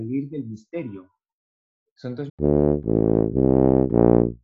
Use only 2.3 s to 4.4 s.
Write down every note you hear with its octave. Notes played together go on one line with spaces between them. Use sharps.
D2
A1
C2
A#1